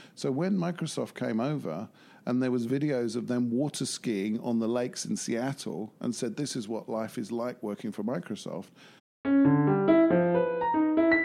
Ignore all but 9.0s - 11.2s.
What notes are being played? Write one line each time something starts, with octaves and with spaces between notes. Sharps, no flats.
C#4
D3
G3
E4
F3
B4
A#5
D#4
E4
B6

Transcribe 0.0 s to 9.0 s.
So when Microsoft came over, and there was videos of them water skiing on the lakes in Seattle and said this is what life is like working for Microsoft